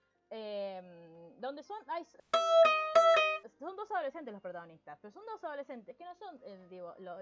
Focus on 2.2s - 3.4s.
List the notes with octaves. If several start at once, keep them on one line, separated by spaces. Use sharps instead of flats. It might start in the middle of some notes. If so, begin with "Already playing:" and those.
E5
D#5
E5
D#5